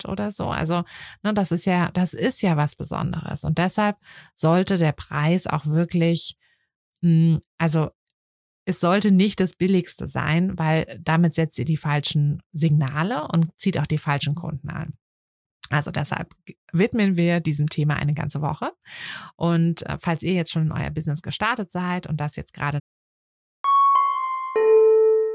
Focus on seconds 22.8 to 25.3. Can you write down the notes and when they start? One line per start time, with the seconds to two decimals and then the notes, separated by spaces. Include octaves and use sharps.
23.64 C#6
23.95 C6
24.56 A4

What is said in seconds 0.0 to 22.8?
oder so. Also, ne, das ist ja, das ist ja was Besonderes. Und deshalb sollte der Preis auch wirklich, mh, mm, also es sollte nicht das Billigste sein, weil damit setzt ihr die falschen Signale und zieht auch die falschen Kunden an. Also deshalb widmen wir diesem Thema eine ganze Woche. Und äh, falls ihr jetzt schon in euer Business gestartet seid und das jetzt gerade